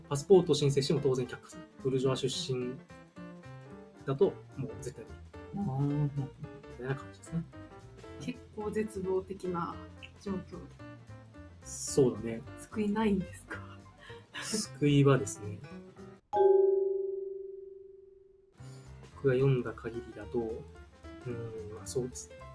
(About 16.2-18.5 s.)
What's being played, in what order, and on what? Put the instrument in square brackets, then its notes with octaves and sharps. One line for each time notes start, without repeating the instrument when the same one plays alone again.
[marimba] F#4 G4 C#5 D#5 G#5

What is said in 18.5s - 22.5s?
僕が読んだ限りだと、うーん、まあそうですね。